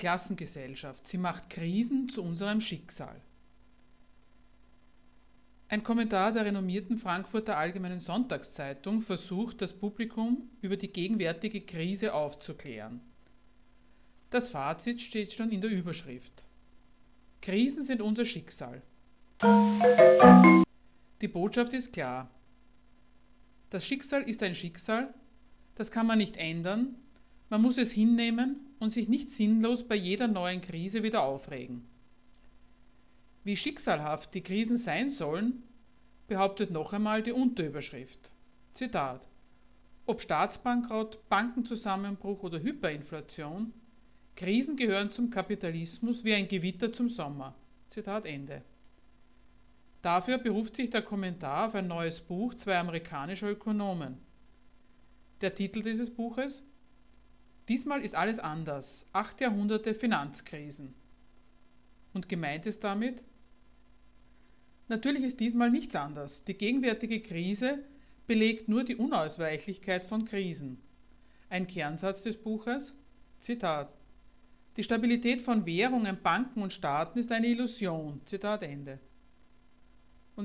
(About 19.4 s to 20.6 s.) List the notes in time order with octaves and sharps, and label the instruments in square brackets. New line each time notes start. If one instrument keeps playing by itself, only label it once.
[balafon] G#3 A#4 A#5
B4 F5
F#4 C5 D#5 E5
F#3 B3 B4 D#5 F#5 D6
E4